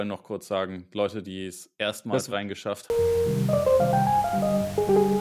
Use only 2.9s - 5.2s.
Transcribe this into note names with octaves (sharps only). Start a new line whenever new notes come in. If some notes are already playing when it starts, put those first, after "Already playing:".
Already playing: A#4
F2
C3 D#3 G3
D#5
F2 D5
C5
C3 D#3 G3 F5
G5
G2 G#5
F5
D3 G3
D#5
G2
G#4
D3 G3 G4
G#4